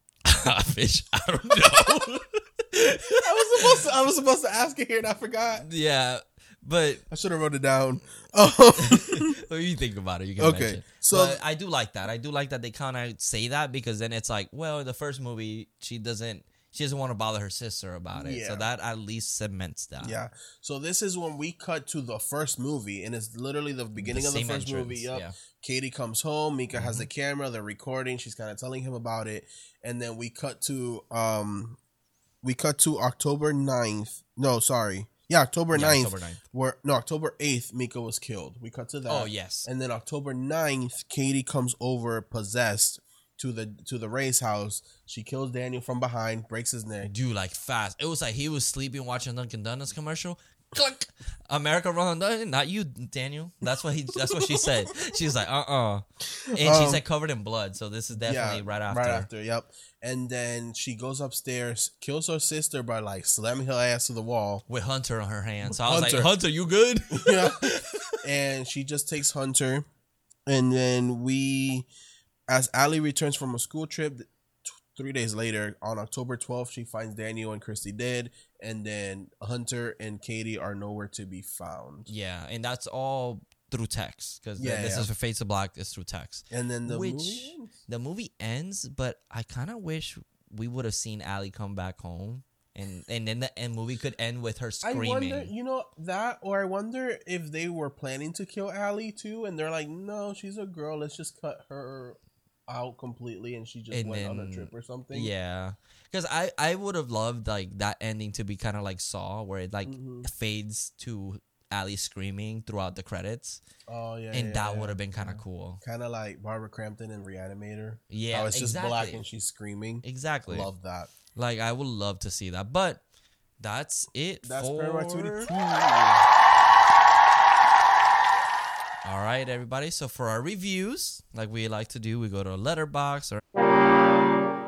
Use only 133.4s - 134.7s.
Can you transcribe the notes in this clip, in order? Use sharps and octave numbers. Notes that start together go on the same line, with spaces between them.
A#2 C#3 G3 A#3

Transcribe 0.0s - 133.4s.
Fish, I don't know. I was supposed to. I was supposed to ask it here and I forgot. yeah, but I should have wrote it down. Um, when you think about it, you can Okay, mention. so- but I do like that. I do like that they kind of say that because then it's like, well, the first movie, she doesn't. She doesn't want to bother her sister about it, Yeah. so that at least cements that. yeah. So this is when we cut to the first movie, and it's literally the beginning of the first entrance, movie. Yep. yeah. Katie comes home. Micah has the camera. They're recording. She's kind of telling him about it, and then we cut to um, we cut to October 9th. No, sorry, yeah, October Yeah, 9th, October 9th. Where no, October eighth, Micah was killed. We cut to that. Oh yes, and then October 9th, Katie comes over possessed to the to the Rey's house. She kills Daniel from behind, breaks his neck. dude, like fast. It was like he was sleeping watching Dunkin' Donuts commercial. Click, America Run not you, Daniel. That's what he. That's what she said. She was like, uh, uh and she's Um, like covered in blood. So this is definitely right after. Right after, yep. And then she goes upstairs, kills her sister by like slamming her ass to the wall. with Hunter on her hands. So I was Hunter. like, Hunter, you good? yeah. and she just takes Hunter. And then we, as Ali returns from a school trip, t- three days later, on October 12th, she finds Daniel and Christy dead. And then Hunter and Katie are nowhere to be found. yeah, and that's all through text because Yeah, this yeah. is for Fates of Black. It's through text. And then the Which- movie ends. The movie ends, but I kind of wish we would have seen Ali come back home. And, and then the end movie could end with her I screaming. wonder, you know, that, or I wonder if they were planning to kill Ali too, and they're like, no, she's a girl, let's just cut her out completely, and she just And went on a trip or something. Yeah, because I I would have loved like that ending to be kind of like Saw, where it like Mhm. fades to Ali screaming throughout the credits, Oh yeah, and yeah, that yeah. would have been kind of cool. kind of like Barbara Crampton in Reanimator. Yeah, how it's just black and she's screaming. Exactly. Love that. Like I would love to see that, but that's it That's for. Paranormal Activity two. All right, everybody. So for our reviews, like we like to do, we go to a Letterboxd or